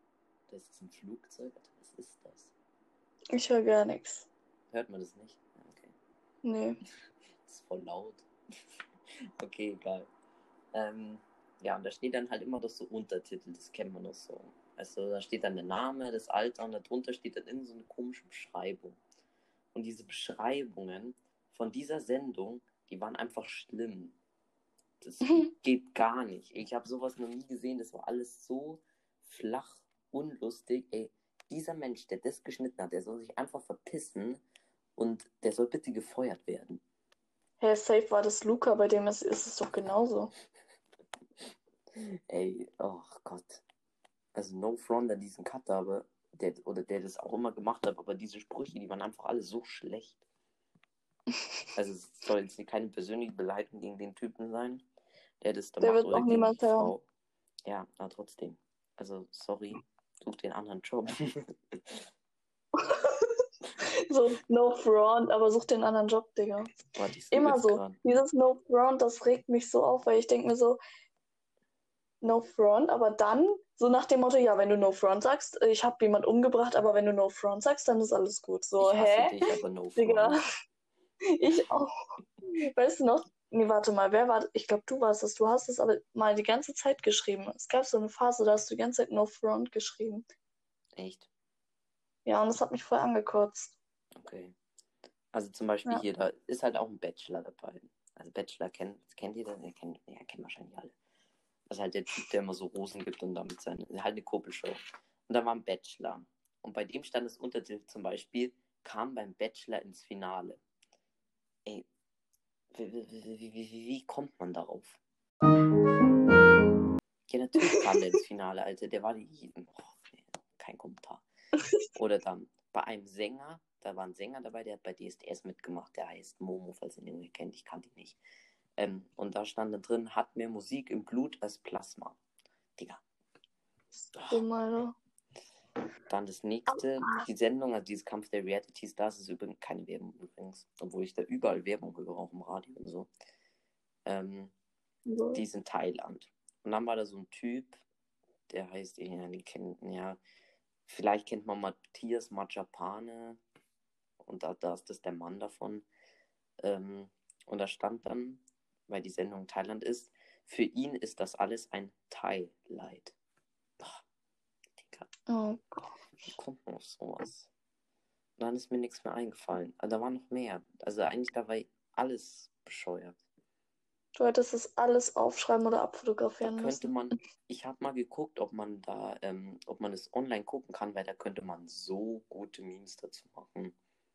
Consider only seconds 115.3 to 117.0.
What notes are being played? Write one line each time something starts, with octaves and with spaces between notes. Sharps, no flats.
D#3 D#5
G#3
C#5
C4
F2 A#4
G#3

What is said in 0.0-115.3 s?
Das ist ein Flugzeug. Was ist das? Ich höre gar nichts. Hört man das nicht? Ja, Okay. Nee. Das ist voll laut. okay, egal. Ähm, ja, und da steht dann halt immer doch so Untertitel, das kennt man noch so. Also da steht dann der Name, das Alter und darunter steht dann irgend so eine komische Beschreibung. Und diese Beschreibungen von dieser Sendung, die waren einfach schlimm. Das geht gar nicht. Ich habe sowas noch nie gesehen. Das war alles so flach, unlustig. Ey, dieser Mensch, der das geschnitten hat, der soll sich einfach verpissen und der soll bitte gefeuert werden. Hey, safe war das Luca, bei dem ist, ist es doch genauso. Ey, oh Gott. Also no front an diesen Cutter, aber der, oder der das auch immer gemacht hat, aber diese Sprüche, die waren einfach alle so schlecht. Also es soll jetzt keine persönliche Beleidigung gegen den Typen sein, der das da Der macht wird oder auch niemand hören. Ja, na trotzdem. Also sorry, such den anderen Job. So, no front, aber such den anderen Job, Digga. Suche Immer so. grad. Dieses no front, das regt mich so auf, weil ich denke mir so, no front, aber dann so nach dem Motto, ja, wenn du no front sagst, ich habe jemand umgebracht, aber wenn du no front sagst, dann ist alles gut. So, ich hä? dich, aber no Digga. front. Ich auch. Weißt du noch? Nee, warte mal, wer war, ich glaube, du warst es. Du hast es aber mal die ganze Zeit geschrieben. Es gab so eine Phase, da hast du die ganze Zeit no front geschrieben. Echt? Ja, und das hat mich voll angekotzt. Okay. Also zum Beispiel Ja. hier, da ist halt auch ein Bachelor dabei. Also Bachelor kennt, kennt ihr das? Ja, kennt, ja, kennen wahrscheinlich alle. Das ist halt der Typ, der immer so Rosen gibt und damit seine, halt eine Kuppelshow. Und da war ein Bachelor. Und bei dem stand das Untertitel zum Beispiel, kam beim Bachelor ins Finale. Ey, wie, wie, wie, wie, kommt man darauf?